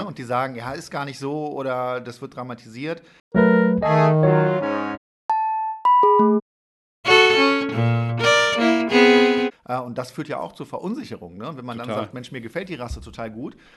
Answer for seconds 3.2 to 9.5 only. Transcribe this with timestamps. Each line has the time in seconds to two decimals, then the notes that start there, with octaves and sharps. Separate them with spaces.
3.35 F#3 A3 A#4 B4
3.83 D#3 A3 G#4 D#5
4.23 F#3 F4 C#5
4.60 G#2 C#4
5.30 A5
5.85 B5
6.03 G#4
6.19 A3
7.05 F#4 A4
7.37 C#4
7.72 A#2
8.20 A#4 D5
8.58 A#3 E4
8.90 B3 C4 G#4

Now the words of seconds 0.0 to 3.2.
ja. ne? und die sagen, ja, ist gar nicht so oder das wird dramatisiert.